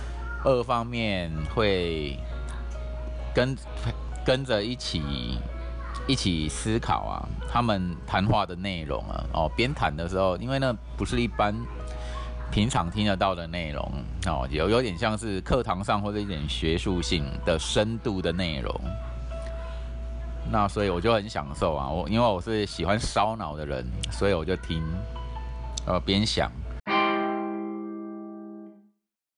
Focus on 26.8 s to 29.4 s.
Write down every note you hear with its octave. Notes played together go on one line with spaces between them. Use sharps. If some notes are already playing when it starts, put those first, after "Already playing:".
G#3 E4 G4 C5 G5 C6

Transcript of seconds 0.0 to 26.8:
二方面会跟跟着一起一起思考啊，他们谈话的内容啊，哦，边谈的时候，因为那不是一般。平常听得到的内容哦，有有点像是课堂上或者一点学术性的深度的内容，那所以我就很享受啊，我因为我是喜欢烧脑的人，所以我就听，呃边想